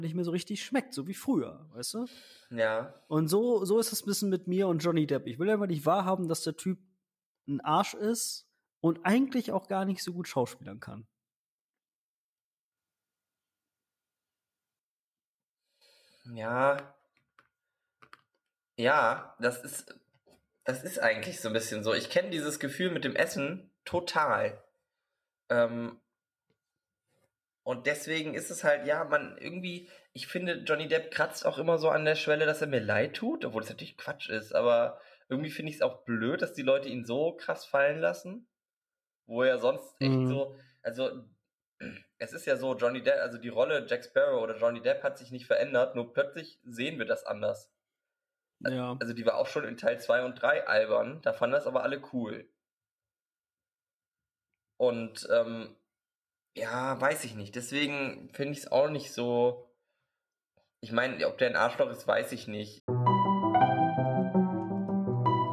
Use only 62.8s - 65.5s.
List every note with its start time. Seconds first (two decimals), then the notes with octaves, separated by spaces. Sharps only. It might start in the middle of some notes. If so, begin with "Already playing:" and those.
62.88 B2
63.06 G3 B5
63.25 G3
63.43 A2
63.54 F#5
63.60 C3 G5
63.80 E3
63.98 C3
64.16 F#3
64.34 F#3
64.52 A2
64.70 G3
64.89 G3
65.07 B2
65.25 A2 B5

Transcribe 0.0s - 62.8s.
nicht mehr so richtig schmeckt, so wie früher, weißt du? Ja. Und so, so ist es ein bisschen mit mir und Johnny Depp. Ich will einfach nicht wahrhaben, dass der Typ ein Arsch ist und eigentlich auch gar nicht so gut schauspielern kann. Ja. Ja, das ist, das ist eigentlich so ein bisschen so. Ich kenne dieses Gefühl mit dem Essen total. Ähm, und deswegen ist es halt, ja, man irgendwie, ich finde, Johnny Depp kratzt auch immer so an der Schwelle, dass er mir leid tut, obwohl das natürlich Quatsch ist, aber irgendwie finde ich es auch blöd, dass die Leute ihn so krass fallen lassen, wo er sonst echt mhm. so, also es ist ja so, Johnny Depp, also die Rolle Jack Sparrow oder Johnny Depp hat sich nicht verändert, nur plötzlich sehen wir das anders. Ja. Also die war auch schon in Teil 2 und 3 albern, da fanden das aber alle cool. Und ähm, ja, weiß ich nicht. Deswegen finde ich es auch nicht so. Ich meine, ob der ein Arschloch ist, weiß ich nicht.